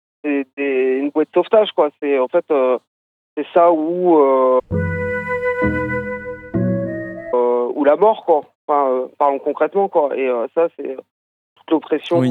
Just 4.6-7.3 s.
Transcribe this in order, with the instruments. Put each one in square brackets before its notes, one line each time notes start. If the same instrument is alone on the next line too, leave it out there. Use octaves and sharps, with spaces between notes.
[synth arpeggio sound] F#2 E3 G#3 [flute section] B4
[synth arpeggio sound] E2 B2 G#3 D#4
[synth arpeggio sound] A#2 F#3 B3 E4 [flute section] C#5
[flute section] D#5
E5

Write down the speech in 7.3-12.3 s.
ou la mort, quoi. Enfin, parlons concrètement, quoi. Et ça, c'est toute l'oppression Oui.